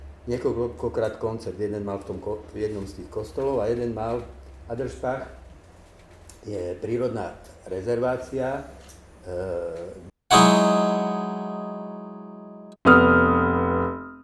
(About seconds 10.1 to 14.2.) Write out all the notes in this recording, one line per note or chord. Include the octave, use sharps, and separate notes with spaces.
F#3 G#3 D#4 E4 F#4 F#5
F1 B3 D#6 F6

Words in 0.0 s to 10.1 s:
niekoľkokrát koncert. Jeden mal v, tom, v jednom z tých kostolov a jeden mal Adršpach. Je prírodná rezervácia, e,